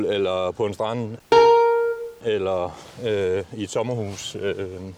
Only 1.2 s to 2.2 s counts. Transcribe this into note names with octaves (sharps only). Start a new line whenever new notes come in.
A#4